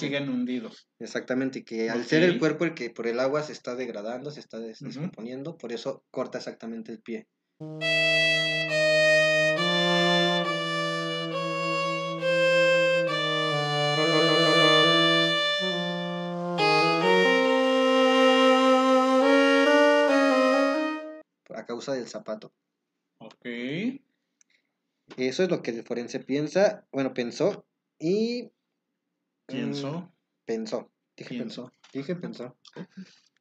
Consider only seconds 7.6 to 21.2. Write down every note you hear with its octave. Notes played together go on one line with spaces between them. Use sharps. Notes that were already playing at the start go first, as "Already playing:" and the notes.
Already playing: D#3
E5
D#5
F3 D5
E3 D5
C#5
C5
D#3 D5
D3
D#3
E3
D#3
E3
D#3
E3
D#3
E3
D#3
E3
F#3
F3
D#3 G#4
E3
F#3 A#4
C4
A#4
C#4 A#4
D4
C#4 D#5
C4
C#4
D#4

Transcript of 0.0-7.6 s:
siguen hundidos. Exactamente, y que al ser el cuerpo el que por el agua se está degradando, se está des- descomponiendo, por eso corta exactamente el pie,